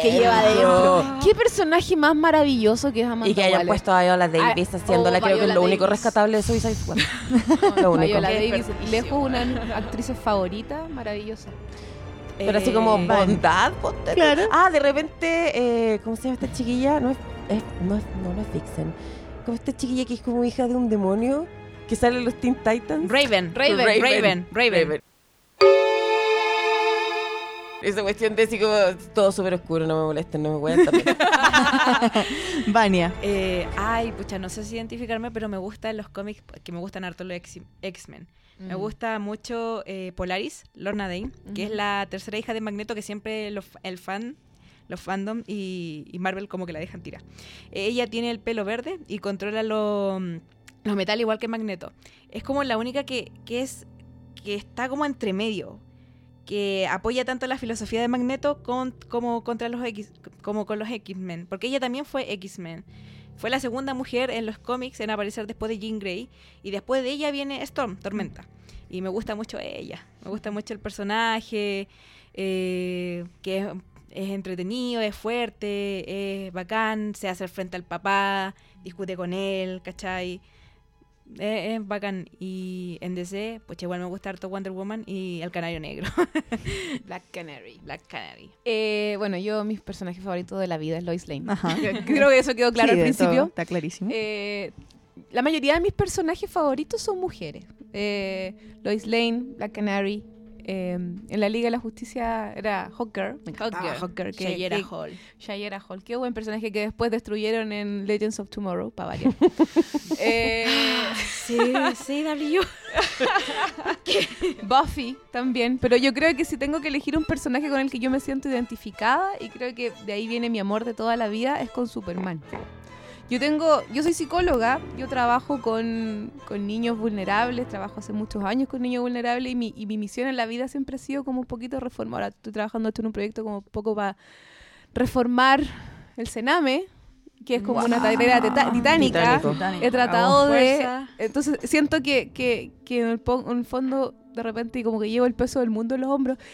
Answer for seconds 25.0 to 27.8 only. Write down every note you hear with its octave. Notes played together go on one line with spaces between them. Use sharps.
F4 G4 A4 C#5 D#6